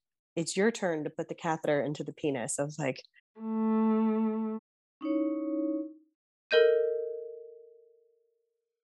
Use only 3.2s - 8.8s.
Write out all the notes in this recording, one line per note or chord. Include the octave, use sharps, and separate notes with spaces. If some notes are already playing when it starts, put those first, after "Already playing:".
A3
C#4 D#4 E4 C#5
A4 A#4 D#5 G6 D#7